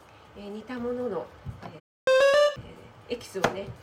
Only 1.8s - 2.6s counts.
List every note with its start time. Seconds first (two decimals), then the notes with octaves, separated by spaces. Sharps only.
2.07 C5
2.20 C#5
2.34 D5